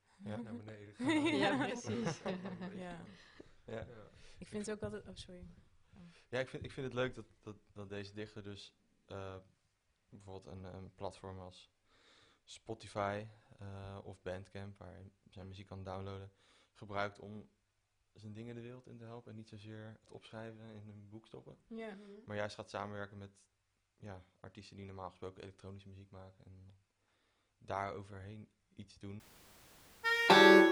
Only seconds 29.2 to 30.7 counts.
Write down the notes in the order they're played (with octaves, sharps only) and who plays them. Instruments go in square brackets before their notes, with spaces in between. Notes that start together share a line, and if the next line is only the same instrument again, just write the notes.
[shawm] A#4
[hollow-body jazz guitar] G3 G5 A5 [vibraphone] E4 F#4 G#4 [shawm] C#5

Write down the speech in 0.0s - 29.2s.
Ja. naar beneden gaan. Ja, precies. Ja. Ja. ja. Ik vind het ook altijd... Oh, sorry. Ja, ik vind, ik vind het leuk dat, dat, dat deze dichter dus eh, bijvoorbeeld een, een platform als Spotify eh, of Bandcamp, waar hij zijn muziek kan downloaden, gebruikt om zijn dingen de wereld in te helpen en niet zozeer het opschrijven in een boek stoppen. Ja. Maar juist gaat samenwerken met ja, artiesten die normaal gesproken elektronische muziek maken en daar overheen iets doen.